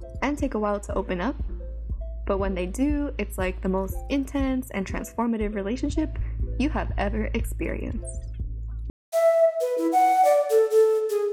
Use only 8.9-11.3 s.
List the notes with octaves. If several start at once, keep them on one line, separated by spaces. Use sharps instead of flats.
E5
B4
E4
F#5
D5
A4
A4
G#4